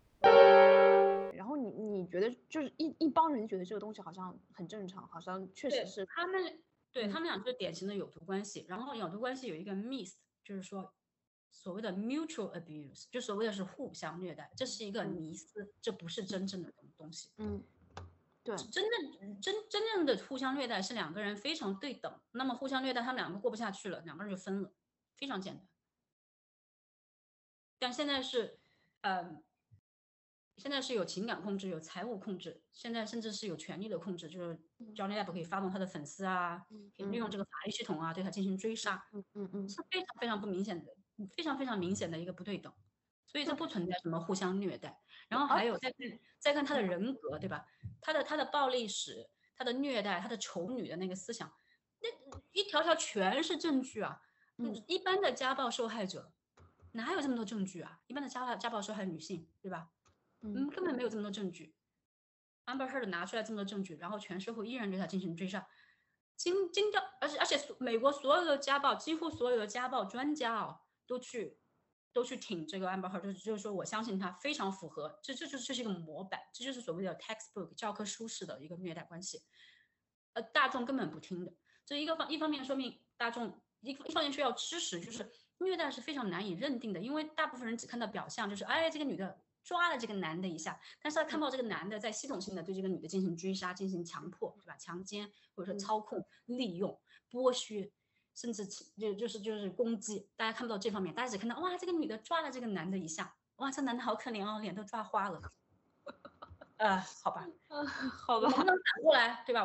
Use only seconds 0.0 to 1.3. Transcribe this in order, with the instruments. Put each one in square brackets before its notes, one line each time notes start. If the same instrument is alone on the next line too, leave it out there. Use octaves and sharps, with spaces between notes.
[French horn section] G3 C#5 [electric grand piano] A4 A#4 G5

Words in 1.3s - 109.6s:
然后你你觉得就是一一帮人觉得这个东西好像很正常，好像确实是他们对他们俩就是典型的有毒关系。然后有毒关系有一个 miss，就是说。所谓的 mutual abuse 就所谓的是互相虐待，这是一个迷思，这不是真正的东东西。嗯，对，真正真真正的互相虐待是两个人非常对等，那么互相虐待他们两个过不下去了，两个人就分了，非常简单。但现在是，呃，现在是有情感控制，有财务控制，现在甚至是有权力的控制，就是 Johnny Depp 可以发动他的粉丝啊，可以利用这个法律系统啊，对他进行追杀。嗯嗯嗯，是非常非常不明显的。非常非常明显的一个不对等，所以这不存在什么互相虐待。然后还有再看再看他的人格，对吧？他的他的暴力史，他的虐待，他的丑女的那个思想，那一条条全是证据啊！一般的家暴受害者哪有这么多证据啊？一般的家暴家暴受害女性，对吧？嗯，根本没有这么多证据。Amber Heard 拿出来这么多证据，然后全社会依然对他进行追杀。惊惊掉，而且而且美国所有的家暴，几乎所有的家暴专家哦。都去，都去挺这个 Amber Heard，就是就是说，我相信他非常符合，这这就是这是一个模板，这就是所谓的 textbook 教科书式的一个虐待关系，呃，大众根本不听的，这一个方一方面说明大众一一方面需要知识，就是虐待是非常难以认定的，因为大部分人只看到表象，就是哎，这个女的抓了这个男的一下，但是他看到这个男的在系统性的对这个女的进行追杀、进行强迫，对吧？强奸或者说操控、利用、剥削。甚至就就是就是攻击，大家看不到这方面，大家只看到哇，这个女的抓了这个男的一下，哇，这男的好可怜哦，脸都抓花了。呃，好吧， 呃好吧，能不能反过来，对吧？